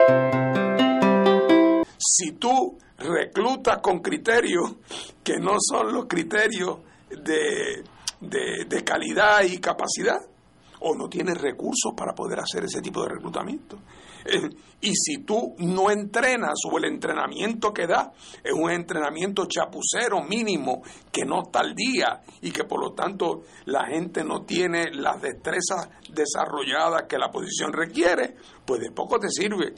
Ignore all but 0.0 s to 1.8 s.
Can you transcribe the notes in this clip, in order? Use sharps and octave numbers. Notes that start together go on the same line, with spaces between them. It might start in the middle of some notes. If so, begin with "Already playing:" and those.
Already playing: C5 E5
C3
C3
G3
C4
G3
G4
E4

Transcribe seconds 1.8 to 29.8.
si tú reclutas con criterios que no son los criterios de, de calidad y capacidad, o no tienes recursos para poder hacer ese tipo de reclutamiento. Eh, y si tú no entrenas o el entrenamiento que da es un entrenamiento chapucero mínimo que no está al día y que por lo tanto la gente no tiene las destrezas desarrolladas que la posición requiere, pues de poco te sirve.